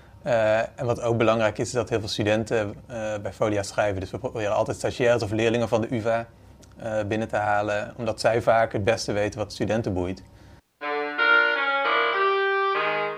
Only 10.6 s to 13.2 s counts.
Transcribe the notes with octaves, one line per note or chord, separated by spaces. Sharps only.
D3
D4 F4 A#4
C#4
F3 A#3 D4 E4
G4
D#3 G#3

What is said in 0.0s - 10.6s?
Uh, en wat ook belangrijk is, is dat heel veel studenten uh, bij Folia schrijven. Dus we proberen altijd stagiairs of leerlingen van de UvA uh, binnen te halen, omdat zij vaak het beste weten wat studenten boeit.